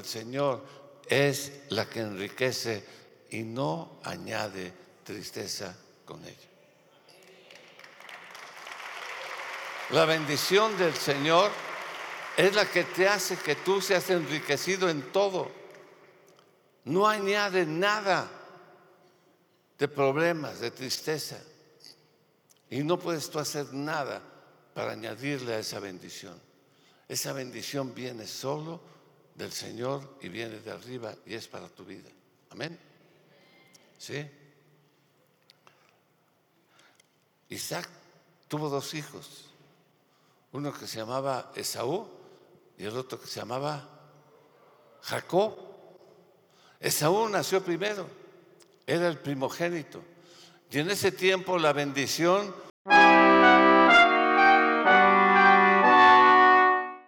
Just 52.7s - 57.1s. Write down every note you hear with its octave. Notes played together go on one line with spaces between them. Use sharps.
G3 C4 E4 G4 G#5
F#5
A#3 D#4 F#4 F5
G5
G3 B3 D4 F#4 F#5
G5
B3 D4 F#4 A5